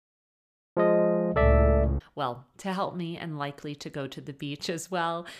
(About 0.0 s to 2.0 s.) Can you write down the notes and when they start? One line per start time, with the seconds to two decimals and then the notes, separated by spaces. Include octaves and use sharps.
0.77 F3 G#3 D#5
1.36 C#2 A2 A4 D5 E5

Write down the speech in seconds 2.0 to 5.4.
Well, to help me and likely to go to the beach as well.